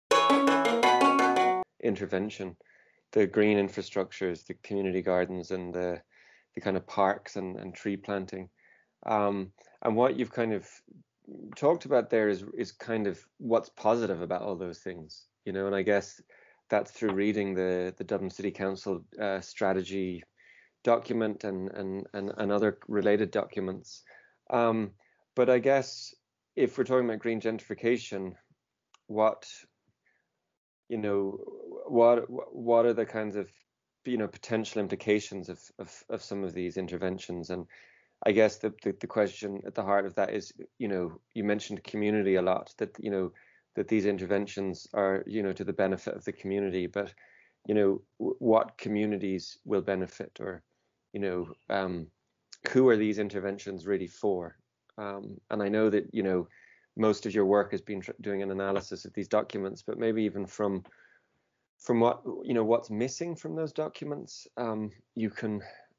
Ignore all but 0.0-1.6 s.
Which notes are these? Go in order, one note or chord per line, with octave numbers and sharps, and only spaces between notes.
E3 C#5
C#4
E3
A#3
B2 B5
C#4
B2
F#3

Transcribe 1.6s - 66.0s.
intervention: the green infrastructures, the community gardens, and the the kind of parks and, and tree planting. Um, and what you've kind of talked about there is is kind of what's positive about all those things, you know. And I guess that's through reading the the Dublin City Council uh, strategy document and, and and and other related documents. Um, but I guess if we're talking about green gentrification, what you know, what what are the kinds of you know potential implications of of, of some of these interventions and I guess the, the, the question at the heart of that is, you know, you mentioned community a lot. That you know that these interventions are, you know, to the benefit of the community. But you know, w- what communities will benefit, or you know, um, who are these interventions really for? Um, and I know that you know most of your work has been tr- doing an analysis of these documents, but maybe even from from what you know what's missing from those documents, um, you can